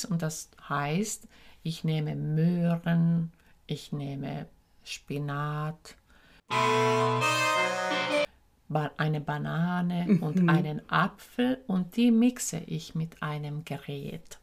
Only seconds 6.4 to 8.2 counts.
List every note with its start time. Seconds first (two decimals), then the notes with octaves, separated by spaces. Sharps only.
6.51 B2 A3 A4 C6
7.21 D#4 C5 D5 D#5
7.56 F#3
7.91 D4 C5
8.10 D4 D5 D#5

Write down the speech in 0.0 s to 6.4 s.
und das heißt, ich nehme Möhren, ich nehme Spinat,